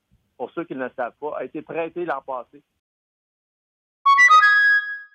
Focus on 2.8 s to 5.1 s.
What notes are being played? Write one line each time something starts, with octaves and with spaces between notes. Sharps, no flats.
C#6
B6
D#6
G#6